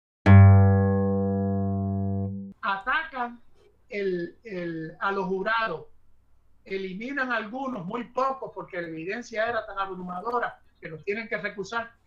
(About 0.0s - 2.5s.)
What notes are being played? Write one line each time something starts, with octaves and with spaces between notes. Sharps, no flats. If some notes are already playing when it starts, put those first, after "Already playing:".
G2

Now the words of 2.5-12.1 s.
atacan a los jurados, eliminan algunos, muy pocos, porque la evidencia era tan abrumadora que los tienen que recusar,